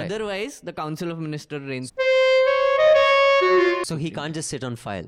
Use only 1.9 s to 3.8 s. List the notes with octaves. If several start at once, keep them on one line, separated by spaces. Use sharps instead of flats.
C5
C#5
D#5
C#5
F#4
F4